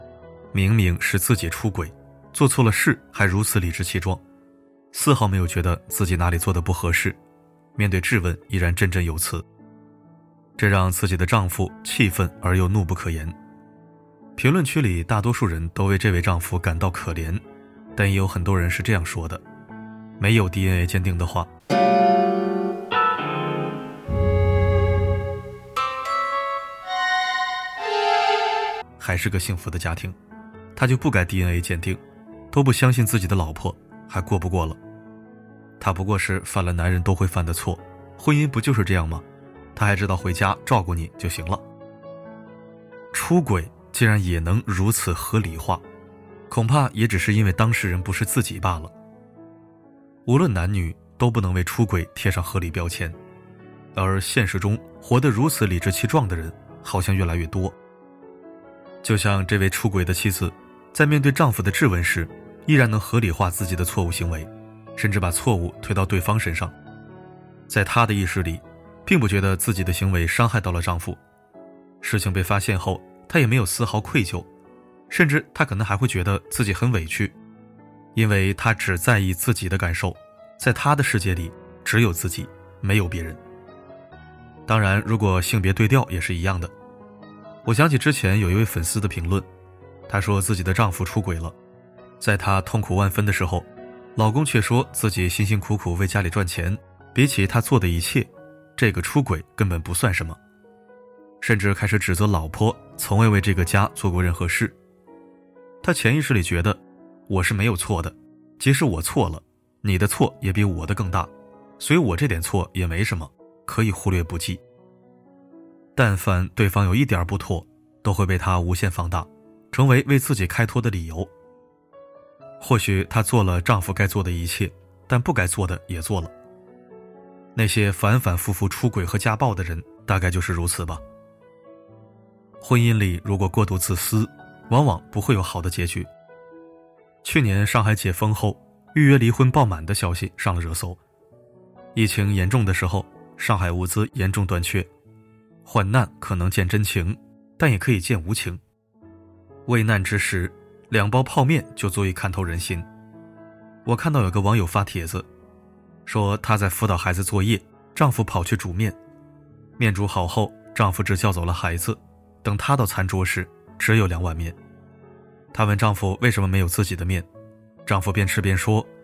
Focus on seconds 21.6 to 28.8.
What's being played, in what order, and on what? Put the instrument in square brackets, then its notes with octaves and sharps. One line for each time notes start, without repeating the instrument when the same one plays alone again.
[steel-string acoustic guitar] F#3 G3 A3 F4
[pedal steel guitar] A#4 B4 F#5 A5 E6
D3 D#3 F3 G#3 C4
[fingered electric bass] D#1 B1 F#2 [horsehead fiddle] G#4 C#5
[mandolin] C4 D6 E6
[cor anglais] C#5 [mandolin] E5
[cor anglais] C#5
[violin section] F#5 C6 A#6
G#4 A4 F5 G5 A5